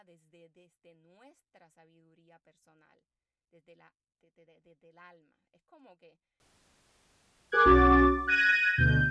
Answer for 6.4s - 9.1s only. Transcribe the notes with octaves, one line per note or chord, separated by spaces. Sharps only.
G#4 A#4 D6 F#6 G#6
B1 C#4 F#4 D6 A6
F#6 G#6 A#6 D#7
D2 B2 G6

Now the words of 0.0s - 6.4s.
Desde, desde nuestra sabiduría personal, desde, la, desde el alma. Es como que,